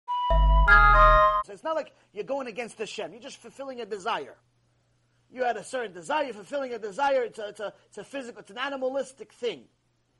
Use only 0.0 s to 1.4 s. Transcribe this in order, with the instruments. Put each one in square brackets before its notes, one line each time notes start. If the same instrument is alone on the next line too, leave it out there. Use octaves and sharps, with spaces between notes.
[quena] B5
[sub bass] G1 [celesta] E5
[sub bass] E1 [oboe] G#4 [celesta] F6 G#6
[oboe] D#5 [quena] C6